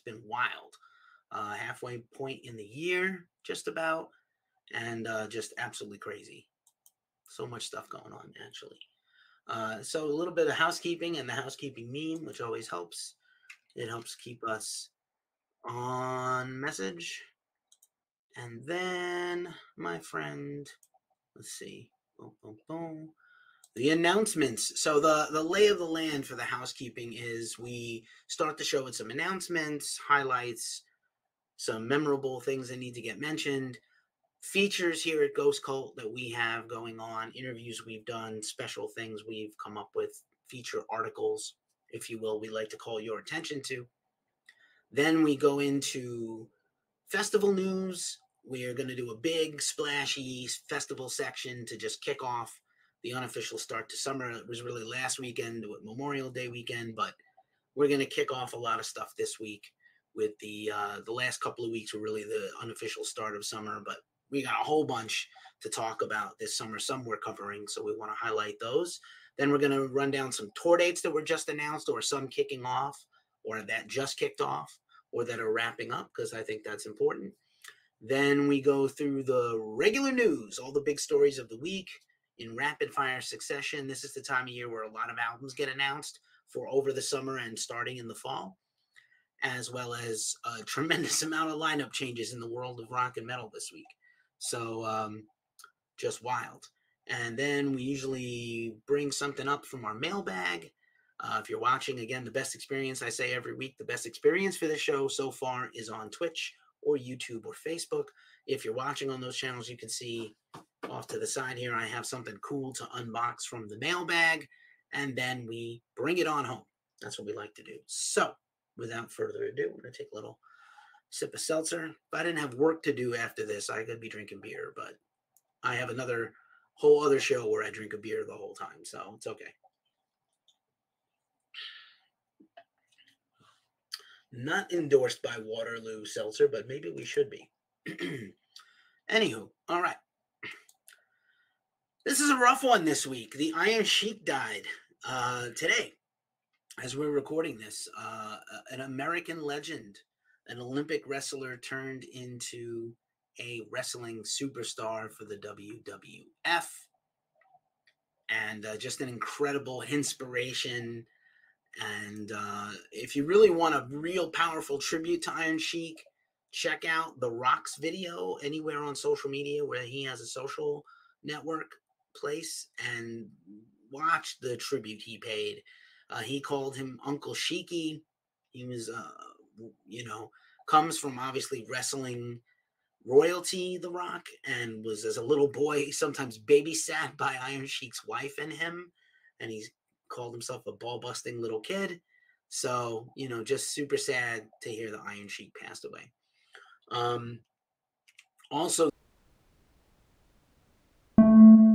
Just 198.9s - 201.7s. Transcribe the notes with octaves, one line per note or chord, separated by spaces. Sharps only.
A3